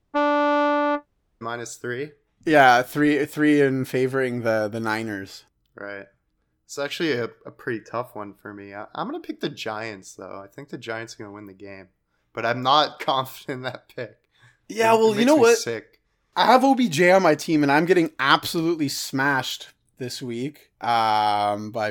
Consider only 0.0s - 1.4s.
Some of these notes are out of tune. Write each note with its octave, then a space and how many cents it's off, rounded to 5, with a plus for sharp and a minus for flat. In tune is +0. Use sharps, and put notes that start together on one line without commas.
D4 -10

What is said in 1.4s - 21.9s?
Minus three. yeah, three, three in favoring the the Niners. Right. It's actually a, a pretty tough one for me. I, I'm going to pick the Giants, though. I think the Giants are going to win the game, but I'm not confident in that pick. Yeah, It well, you know what? Sick. I have OBJ on my team, and I'm getting absolutely smashed this week um, by